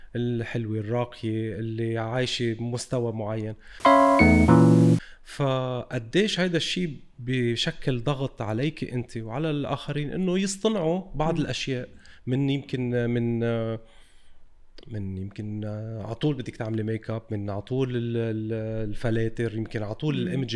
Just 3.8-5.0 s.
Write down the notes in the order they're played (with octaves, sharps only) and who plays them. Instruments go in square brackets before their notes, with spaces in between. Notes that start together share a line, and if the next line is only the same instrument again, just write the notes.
[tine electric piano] C#4 C#5 E5 F5 B5 C6
E2 A3 D#4 C#7
A#2 E3 C#4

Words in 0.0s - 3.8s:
الحلوة الراقية اللي عايشة بمستوى معين.